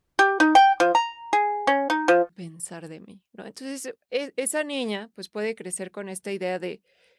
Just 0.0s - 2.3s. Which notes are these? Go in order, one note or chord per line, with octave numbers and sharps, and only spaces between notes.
G4
D#4
G5
F3
A#5
G#4
C#4
D#4
F3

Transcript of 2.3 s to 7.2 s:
pensar de mí? ¿No? Entonces, e, esa niña pues puede crecer con esta idea de